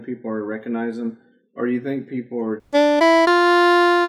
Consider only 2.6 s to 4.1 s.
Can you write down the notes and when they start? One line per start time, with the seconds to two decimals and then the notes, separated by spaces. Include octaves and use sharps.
2.74 D4
3.00 E4
3.27 F4